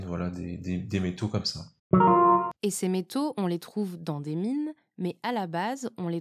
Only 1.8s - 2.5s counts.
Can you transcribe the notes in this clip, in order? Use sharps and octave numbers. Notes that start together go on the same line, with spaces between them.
F#3
A#4
F4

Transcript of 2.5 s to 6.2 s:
Et ces métaux, on les trouve dans des mines, mais à la base, on les